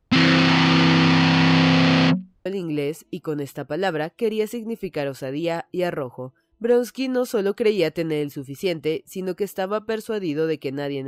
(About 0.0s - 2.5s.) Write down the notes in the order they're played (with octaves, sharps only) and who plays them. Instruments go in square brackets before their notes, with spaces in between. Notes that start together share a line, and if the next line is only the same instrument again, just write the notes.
[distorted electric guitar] E3 C4